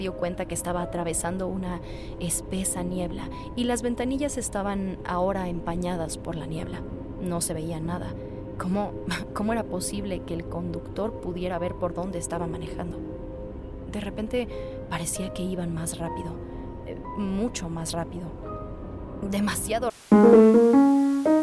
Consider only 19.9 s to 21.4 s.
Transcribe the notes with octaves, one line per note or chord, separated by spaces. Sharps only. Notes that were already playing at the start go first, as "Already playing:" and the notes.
G#3
A#3
A3
A#3
C#4
D#4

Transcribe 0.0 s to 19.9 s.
dio cuenta que estaba atravesando una espesa niebla y las ventanillas estaban ahora empañadas por la niebla. No se veía nada. ¿Cómo, ¿Cómo era posible que el conductor pudiera ver por dónde estaba manejando? De repente parecía que iban más rápido, eh, mucho más rápido demasiado